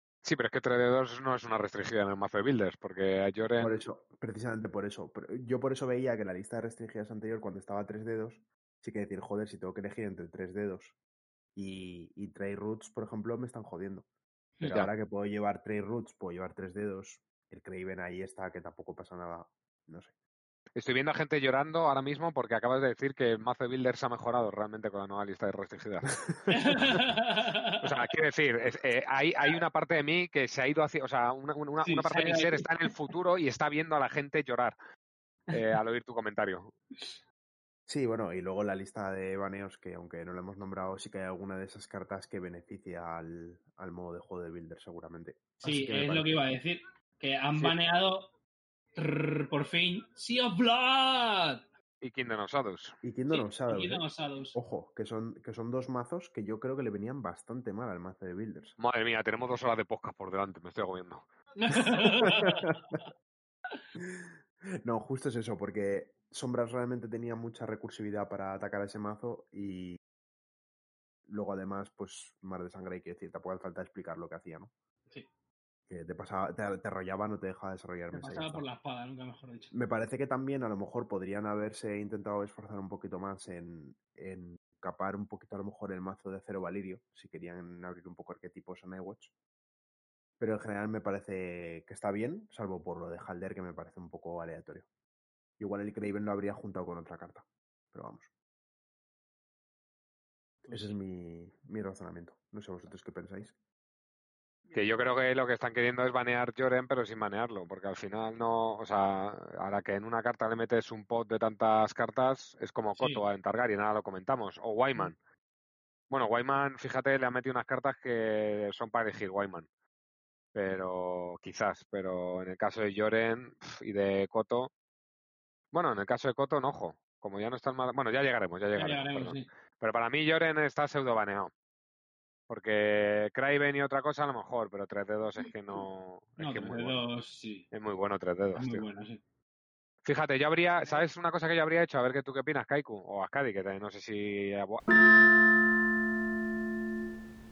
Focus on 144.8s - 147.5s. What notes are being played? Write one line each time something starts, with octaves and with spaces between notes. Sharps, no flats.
A3 F4 F6 A6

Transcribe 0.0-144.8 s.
Sí, pero es que 3 de 2 no es una restringida en el mazo de Builders, porque a Joren. Por eso, precisamente por eso. Yo por eso veía que la lista de restringidas anterior, cuando estaba 3 dedos, sí que decir, joder, si tengo que elegir entre 3 dedos y, y Trade Roots, por ejemplo, me están jodiendo. Pero Ya. ahora que puedo llevar Trade Roots, puedo llevar 3 dedos, el Craven ahí está, que tampoco pasa nada, no sé. Estoy viendo a gente llorando ahora mismo porque acabas de decir que el mazo de Builders ha mejorado realmente con la nueva lista de restringidas. O sea, quiero decir, es- eh, hay, hay una parte de mí que se ha ido hacia, o sea, una, una- Sí, una parte se de mi ser está en el futuro y está viendo a la gente llorar eh, al oír tu comentario. Sí, bueno, y luego la lista de baneos, que aunque no lo hemos nombrado, sí que hay alguna de esas cartas que beneficia al, al modo de juego de Builder, seguramente. Sí, es lo que iba a decir. Que han Sí. baneado trrr, por fin Sea of Blood. Y Kingdom of Shadows. Y Kingdom Sí, of Shadows, y Kingdom ¿eh? of Shadows. Ojo, que son, que son dos mazos que yo creo que le venían bastante mal al mazo de Builders. Madre mía, tenemos dos horas de podcast por delante, me estoy agobiando. No, justo es eso, porque Sombras realmente tenía mucha recursividad para atacar a ese mazo y luego además, pues, mar de sangre hay que decir, tampoco hace falta explicar lo que hacía, ¿no? Sí. Que te pasaba, te, te arrollaba, no te dejaba desarrollar ya pasaba por la espada, nunca mejor dicho. Me parece que también a lo mejor podrían haberse intentado esforzar un poquito más en, en capar un poquito a lo mejor el mazo de Cero Valirio, si querían abrir un poco arquetipos en iWatch. Pero en general me parece que está bien, salvo por lo de Halder, que me parece un poco aleatorio. Igual el Craven lo habría juntado con otra carta. Pero vamos, Pues ese es mi, mi razonamiento. No sé vosotros qué pensáis. Que yo creo que lo que están queriendo es banear Joren, pero sin banearlo, porque al final no, o sea, ahora que en una carta le metes un pot de tantas cartas, es como Sí. Koto en Targaryen, ahora lo comentamos, o Wyman. Bueno, Wyman, fíjate, le ha metido unas cartas que son para elegir Wyman. Pero, quizás, pero en el caso de Joren y de Koto, bueno, en el caso de Koto, no, ojo, como ya no están mal, bueno, ya llegaremos, ya Ya llegaremos. sí. Pero para mí Joren está pseudo baneado. Porque Craven y otra cosa a lo mejor, pero 3 dedos es que no. Es No, que es tres muy bueno. dedos, sí. Es muy bueno 3 dedos, Es muy tío. bueno, sí. Fíjate, yo habría, ¿sabes una cosa que yo habría hecho? A ver qué tú qué opinas, Kaiku, o Ascadi, que no sé si ha, vu-